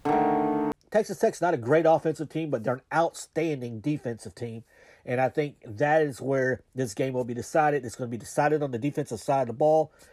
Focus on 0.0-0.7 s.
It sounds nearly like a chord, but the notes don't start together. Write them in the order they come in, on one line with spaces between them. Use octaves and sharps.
D3 D#3 A3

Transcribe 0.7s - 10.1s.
Texas Tech's not a great offensive team, but they're an outstanding defensive team. And I think that is where this game will be decided. It's going to be decided on the defensive side of the ball